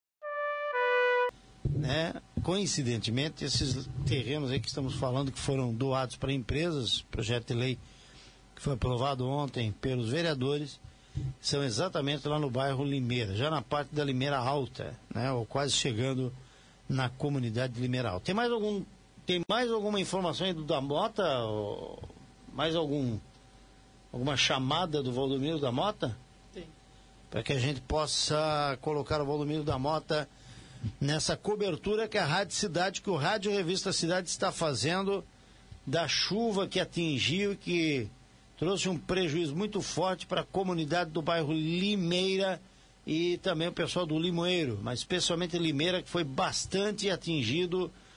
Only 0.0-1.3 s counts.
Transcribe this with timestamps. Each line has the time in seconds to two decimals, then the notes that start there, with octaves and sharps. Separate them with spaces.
0.24 D5
0.73 B4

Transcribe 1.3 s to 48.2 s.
né, coincidentemente, esses terrenos aí que estamos falando que foram doados para empresas, projeto de lei que foi aprovado ontem pelos vereadores, são exatamente lá no bairro Limeira, já na parte da Limeira Alta, né, ou quase chegando na comunidade de Limeira Alta. Tem mais algum tem mais alguma informação aí do da Mota? Mais algum alguma chamada do Valdomiro da Mota? Para que a gente possa colocar o Valdomiro da Mota nessa cobertura que a Rádio Cidade, que o Rádio Revista Cidade está fazendo da chuva que atingiu e que trouxe um prejuízo muito forte para a comunidade do bairro Limeira e também o pessoal do Limoeiro, mas especialmente Limeira, que foi bastante atingido